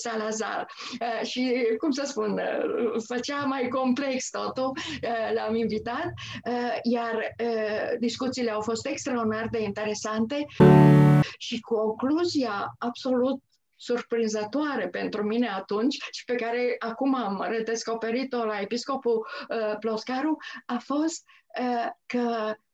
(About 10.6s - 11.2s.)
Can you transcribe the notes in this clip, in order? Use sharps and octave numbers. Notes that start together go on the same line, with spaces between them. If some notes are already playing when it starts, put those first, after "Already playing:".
Already playing: D3 F#3 A3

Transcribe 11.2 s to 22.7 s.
și concluzia absolut surprinzătoare pentru mine atunci și pe care acum am redescoperit-o la episcopul uh, Ploscaru a fost uh, că